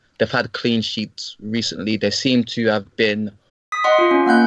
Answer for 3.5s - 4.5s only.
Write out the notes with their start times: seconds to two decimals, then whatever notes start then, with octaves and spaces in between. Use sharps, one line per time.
3.72 D#6 B6
3.84 D#5 F#5 C6
3.98 F4
4.11 C#4
4.26 A#3 F#5 F#6 G6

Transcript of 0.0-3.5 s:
they've had clean sheets recently. They seem to have been